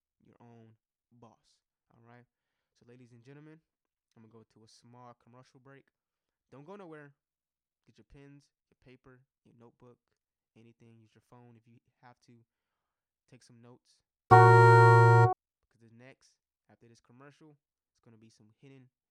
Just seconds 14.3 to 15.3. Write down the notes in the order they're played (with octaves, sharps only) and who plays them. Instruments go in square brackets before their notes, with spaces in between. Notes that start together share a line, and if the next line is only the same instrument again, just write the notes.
[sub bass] A#2 [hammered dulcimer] F#4 [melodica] A#4